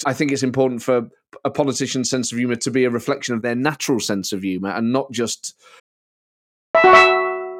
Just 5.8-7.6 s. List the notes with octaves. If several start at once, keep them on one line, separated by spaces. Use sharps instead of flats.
E5
F#4
E5